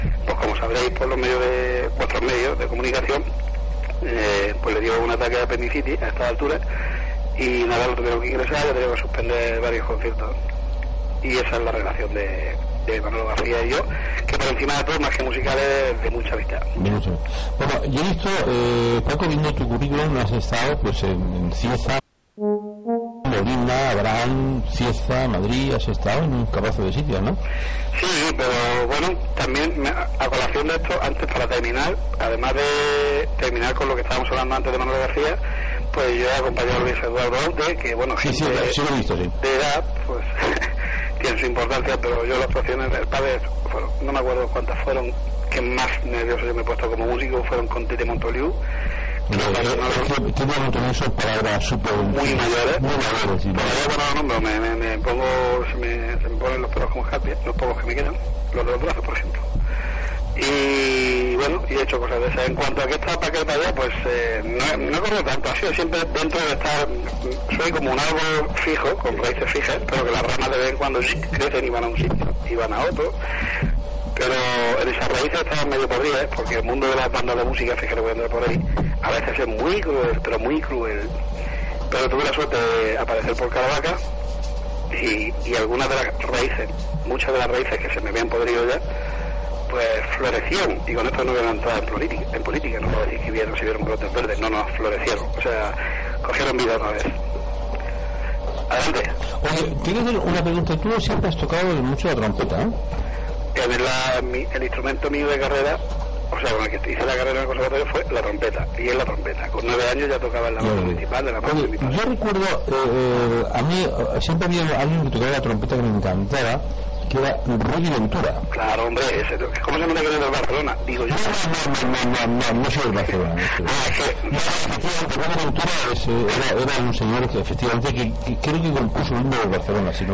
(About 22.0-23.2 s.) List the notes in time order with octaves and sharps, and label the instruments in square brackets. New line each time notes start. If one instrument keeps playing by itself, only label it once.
[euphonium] G#3
A#3